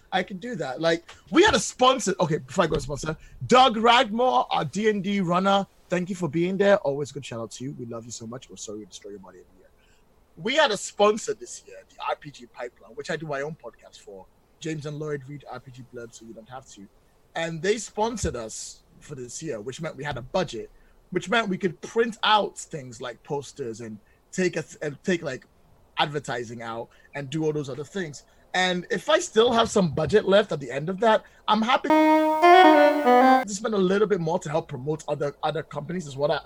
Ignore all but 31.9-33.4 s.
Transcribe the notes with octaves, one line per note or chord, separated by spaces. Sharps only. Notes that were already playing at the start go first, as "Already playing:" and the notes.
Already playing: D#4
F4
F#4
D#4
D4
B3
C4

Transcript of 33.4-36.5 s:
to spend a little bit more to help promote other other companies as well at,